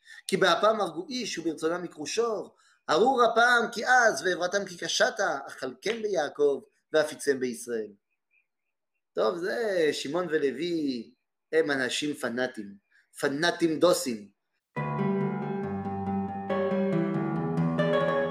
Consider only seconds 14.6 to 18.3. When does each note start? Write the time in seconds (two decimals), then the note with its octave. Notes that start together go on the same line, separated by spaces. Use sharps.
14.76 D2 B4
14.99 G3
15.21 D2
15.42 G3
15.63 G2
15.85 G2
16.06 G2
16.28 G2
16.50 G3 C#5
16.71 G3
16.92 E3
17.14 D2
17.36 E2
17.57 E2
17.79 E2 D5
17.93 C#5
18.00 E2
18.08 C#5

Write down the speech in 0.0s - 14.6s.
כי באפם הרגו איש וברצונם יקרו שור, ארור הפעם כי אז ועברתם כי קשתה, אכלכם ביעקב ואפיצם בישראל. טוב, זה שמעון ולוי הם אנשים פנאטים, פנאטים דוסים.